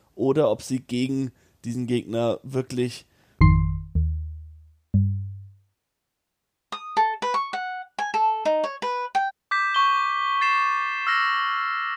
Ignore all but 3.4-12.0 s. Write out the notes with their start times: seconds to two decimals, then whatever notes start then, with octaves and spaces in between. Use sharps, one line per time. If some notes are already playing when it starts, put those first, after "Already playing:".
3.41 G#1 F2 D#3 C6 C7
3.95 D#2
4.94 G2
6.72 D#6
6.97 A4
7.22 B4
7.34 C#6
7.53 F#5
7.99 G#5
8.14 A4
8.45 D#4
8.64 C#5
8.82 B4
9.15 G5
9.51 D6 G6 B6
9.75 C#6 G7
10.41 A6 C7 E7
11.07 E6 F6 A#6